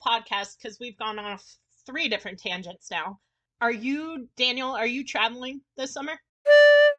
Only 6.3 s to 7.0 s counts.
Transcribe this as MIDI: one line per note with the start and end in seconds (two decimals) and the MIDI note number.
6.47 6.87 74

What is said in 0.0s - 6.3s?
podcast, because we've gone off three different tangents now, are you, Daniel, are you traveling this summer?